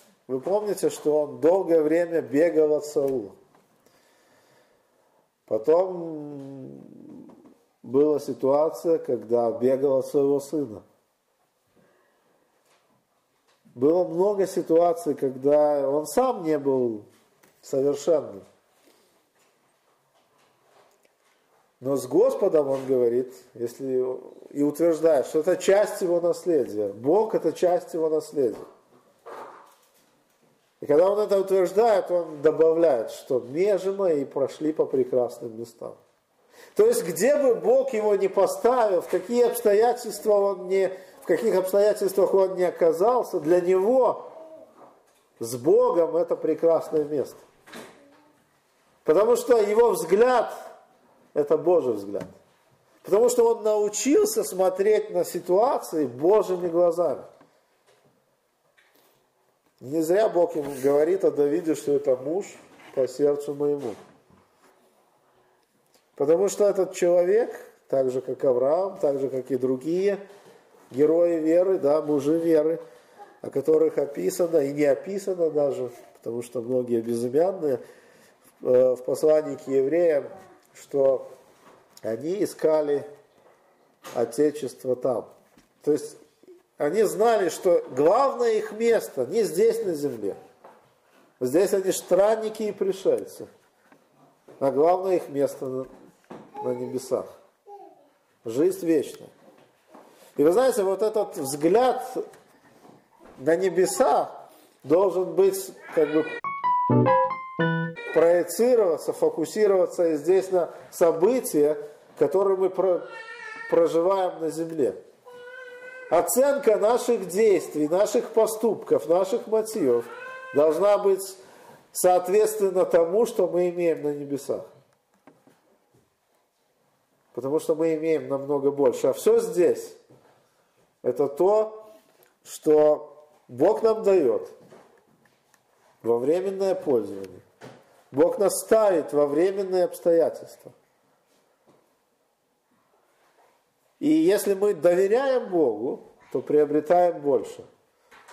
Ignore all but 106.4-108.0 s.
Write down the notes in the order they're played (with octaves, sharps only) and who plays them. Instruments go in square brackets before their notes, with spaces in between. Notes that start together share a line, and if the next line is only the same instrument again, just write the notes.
[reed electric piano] C#6
B5
B2 D4 A4
C5 G#5 B5
C6
E3 B4 F#6 A6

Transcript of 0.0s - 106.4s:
Вы помните, что он долгое время бегал от Саула. Потом была ситуация, когда бегал от своего сына. Было много ситуаций, когда он сам не был совершенным. Но с Господом он говорит, если и утверждает, что это часть его наследия. Бог это часть его наследия. И когда он это утверждает, он добавляет, что межи мои прошли по прекрасным местам. То есть, где бы Бог его не поставил, в какие обстоятельства он не, в каких обстоятельствах он не оказался, для него с Богом это прекрасное место. Потому что его взгляд– это Божий взгляд. Потому что он научился смотреть на ситуации Божьими глазами. Не зря Бог ему говорит о Давиде, что это муж по сердцу моему. Потому что этот человек, так же как Авраам, так же как и другие герои веры, да, мужи веры, о которых описано и не описано даже, потому что многие безымянные э, в послании к евреям, что они искали отечество там. То есть они знали, что главное их место не здесь на земле. Здесь они странники и пришельцы. А главное их место на, на небесах. Жизнь вечная. И вы знаете, вот этот взгляд на небеса должен быть, как бы